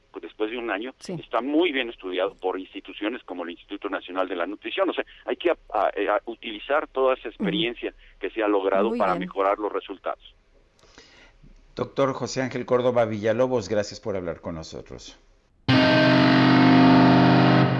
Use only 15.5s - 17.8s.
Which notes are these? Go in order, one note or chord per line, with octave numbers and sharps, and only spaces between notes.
C3 D#4